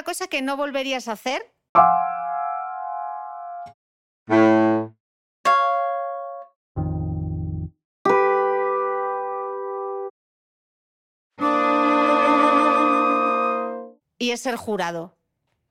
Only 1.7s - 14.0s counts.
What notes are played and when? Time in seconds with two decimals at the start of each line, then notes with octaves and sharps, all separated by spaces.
1.75 F5 F#5 G#5 C6 D6 E6
4.30 A2
5.45 C#5 F5
6.76 A1 F2 D#3
8.05 G4 B4
11.41 A#3 D4 E4 C5 D6 D#6